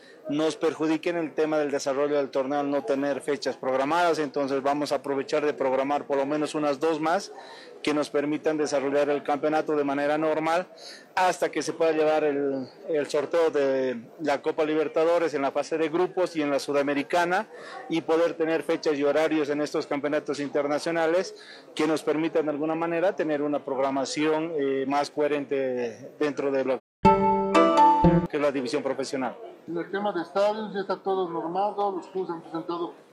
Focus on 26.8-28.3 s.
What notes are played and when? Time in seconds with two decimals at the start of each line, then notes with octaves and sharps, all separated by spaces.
27.05 G3 A4
27.55 B3 E4 D5
27.77 D4
28.04 E3 F3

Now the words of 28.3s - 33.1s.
que es la división profesional. En el tema de estadios ya está todo normado, los clubes han presentado